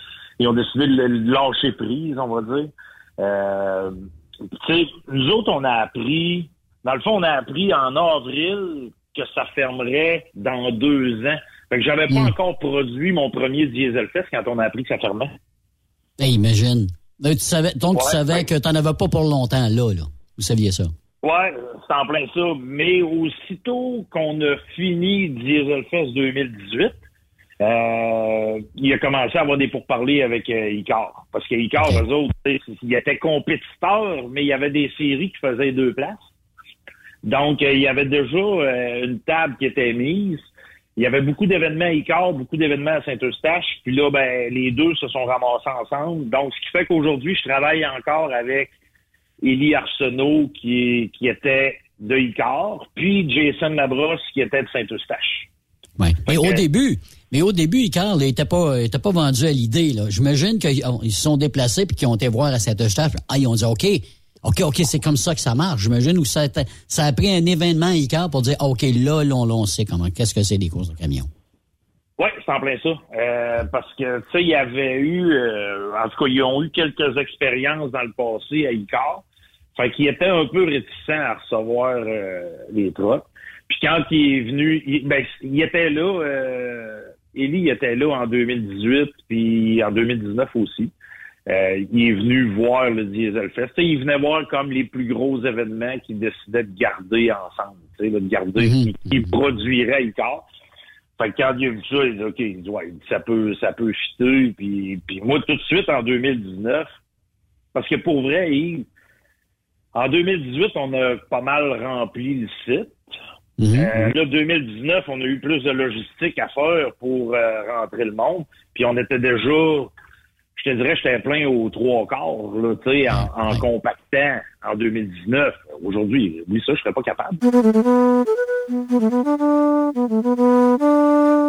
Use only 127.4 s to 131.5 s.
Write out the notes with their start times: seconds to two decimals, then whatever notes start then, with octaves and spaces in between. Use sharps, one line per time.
127.42 B3
127.52 B3
127.63 A3
127.74 A3
127.84 B3
128.26 A4
128.37 B4
128.47 B4
128.68 B3
128.90 B3
129.00 A3
129.11 B3
129.25 D4
129.39 D4
129.95 B3
130.09 A3
130.23 B3
130.37 B3
130.80 D4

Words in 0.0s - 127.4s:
Ils ont décidé de lâcher prise, on va dire. Euh, tu sais, nous autres, on a appris, dans le fond, on a appris en avril que ça fermerait dans deux ans. Fait que j'avais pas Hmm. encore produit mon premier Dieselfest quand on a appris que ça fermait. Hey, imagine. Donc, tu savais, donc tu savais ouais. que t'en avais pas pour longtemps, là, là. Vous saviez ça. Ouais, c'est en plein ça. Mais aussitôt qu'on a fini Dieselfest 2018, euh, il a commencé à avoir des pourparlers avec euh, Icar. Parce que Icar, eux autres, tu ils étaient compétiteurs, mais il y avait des séries qui faisaient deux places. Donc, euh, il y avait déjà euh, une table qui était mise. Il y avait beaucoup d'événements à Icar, beaucoup d'événements à Saint-Eustache. Puis là, ben, les deux se sont ramassés ensemble. Donc, ce qui fait qu'aujourd'hui, je travaille encore avec Élie Arsenault, qui, qui était de Icar, puis Jason Labrosse, qui était de Saint-Eustache. Ouais. Mais au début, mais au début, Icar, là, il était pas, était pas vendu à l'idée, là. J'imagine qu'ils ils se sont déplacés puis qu'ils ont été voir à Saint-Eustache. Ah, ils ont dit, OK, OK, OK, c'est comme ça que ça marche. J'imagine où ça ça a pris un événement Icar pour dire, OK, là, là, on, on sait comment, qu'est-ce que c'est des courses de camions. Oui, c'est en plein ça. Euh, parce que, tu sais, il y avait eu, euh, en tout cas, ils ont eu quelques expériences dans le passé à Icar. Fait qu'ils étaient un peu réticents à recevoir euh, les trottes. Puis quand il est venu, il, ben, il était là, Élie était là en 2018, puis en 2019 aussi. Euh, il est venu voir le Dieselfest. Tu sais, il venait voir comme les plus gros événements qu'il décidait de garder ensemble, de garder, Mhm. qui, qui produirait Icar. Fait que quand il a vu ça, il dit OK, il dit, ouais, ça peut, ça peut fitter. Puis, puis moi, tout de suite en 2019, parce que pour vrai, Yves, en 2018, on a pas mal rempli le site. Mhm. Euh, là, 2019, on a eu plus de logistique à faire pour euh, rentrer le monde. Puis on était déjà, je te dirais, j'étais plein aux trois quarts, là, tu sais, en, en compactant en 2019. Aujourd'hui, oui, ça, je serais pas capable.